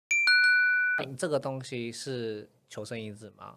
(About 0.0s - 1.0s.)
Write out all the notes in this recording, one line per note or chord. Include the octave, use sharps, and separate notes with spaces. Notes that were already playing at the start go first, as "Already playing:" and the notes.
D7
F#6
F#6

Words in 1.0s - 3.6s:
那。你这个东西是求生意志嘛？